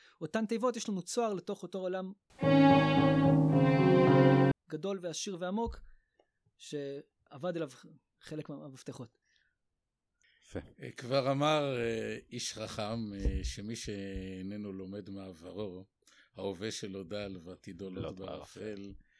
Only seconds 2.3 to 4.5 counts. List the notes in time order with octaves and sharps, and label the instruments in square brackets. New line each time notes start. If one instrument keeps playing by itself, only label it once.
[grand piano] G#1 [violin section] C#4
[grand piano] G#1
G#1
G#1
[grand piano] C#3 [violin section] C4
[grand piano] F#3
C#3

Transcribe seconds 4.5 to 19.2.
גדול ועשיר ועמוק, שעבד אליו חלק מהמפתחות. אה, כבר אמר אה, איש חכם אה, שמי שאיננו לומד מעברו, ההווה שלו דל ועתידו לא בערפל,